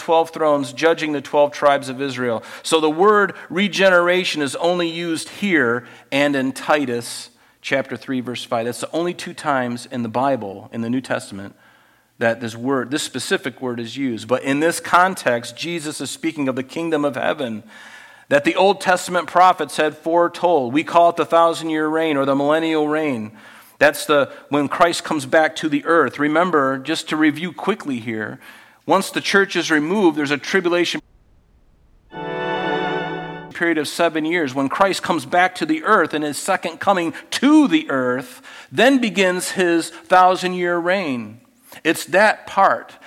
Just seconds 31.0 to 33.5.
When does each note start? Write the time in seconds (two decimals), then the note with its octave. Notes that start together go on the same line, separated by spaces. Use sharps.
32.15 D3 E3 F#3 F#4 F#5 A5